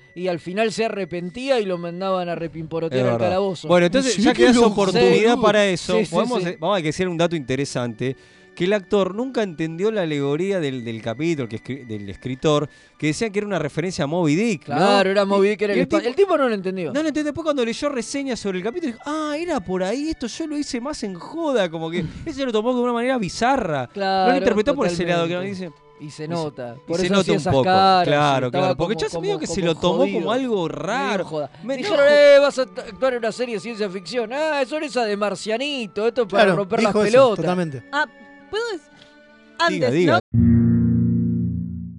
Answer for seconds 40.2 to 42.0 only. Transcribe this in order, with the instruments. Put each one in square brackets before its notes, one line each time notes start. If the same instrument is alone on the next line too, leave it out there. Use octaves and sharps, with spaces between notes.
[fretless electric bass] F2 A#2